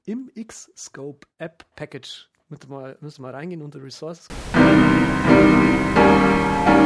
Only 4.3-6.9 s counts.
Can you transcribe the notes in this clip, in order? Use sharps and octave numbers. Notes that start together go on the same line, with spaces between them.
E2 C3 D#3 G3
E2 C3 D#3 G3
D#2 D#3 G3 A#3 C#4
D#3 G3 A#3 C#4